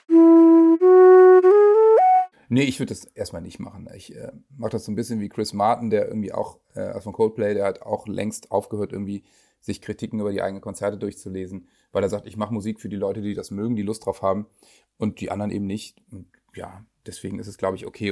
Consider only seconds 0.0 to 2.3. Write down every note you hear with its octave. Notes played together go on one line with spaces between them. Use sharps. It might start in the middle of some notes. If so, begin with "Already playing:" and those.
E4
F#4
F#4
G#4
A4
F#5